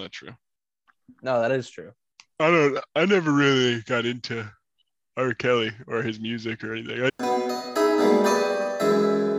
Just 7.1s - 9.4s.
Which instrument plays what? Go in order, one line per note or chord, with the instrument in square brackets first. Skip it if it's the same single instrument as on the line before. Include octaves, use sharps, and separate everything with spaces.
[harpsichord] B2 B3
D#5
D#4 G#4 E5 B5
B2 G3 G#3 A#3
G4 B4 D5 D#5 C#6 D#6
F#2 E3 G#3 E5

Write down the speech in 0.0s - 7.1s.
not true. No, that is true. I don't. I never really got into R. Kelly or his music or anything. I